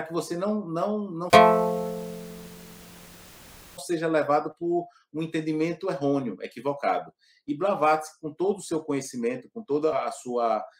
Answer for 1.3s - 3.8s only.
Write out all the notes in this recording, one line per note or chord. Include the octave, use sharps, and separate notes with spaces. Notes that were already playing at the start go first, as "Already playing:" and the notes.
F3 A3 E5